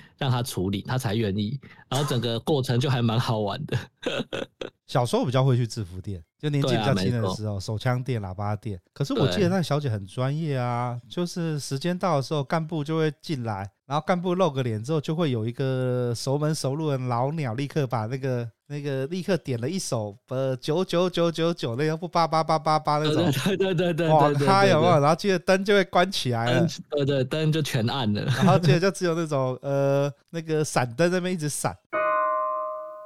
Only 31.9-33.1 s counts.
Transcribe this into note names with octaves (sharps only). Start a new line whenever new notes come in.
D#5 C6 D6 D#6 F#6 C#7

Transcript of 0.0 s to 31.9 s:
让他处理，他才愿意。然后整个过程就还蛮好玩的。小时候比较会去制服店，就年纪比较轻的时候，手枪店、喇叭店。可是我记得那小姐很专业啊，就是时间到的时候，干部就会进来，然后干部露个脸之后，就会有一个熟门熟路的老鸟立刻把那个那个立刻点了一首呃九九九九九那个不八八八八八那种，对对对对，哇，他有没有？然后接着灯就会关起来了，对对，灯就全暗了，然后接着就只有那种呃那个闪灯那边一直闪。